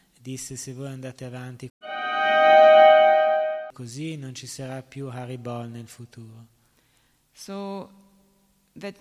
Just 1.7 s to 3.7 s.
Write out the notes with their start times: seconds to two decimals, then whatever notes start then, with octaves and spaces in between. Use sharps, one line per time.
1.85 D#5 F#5 G5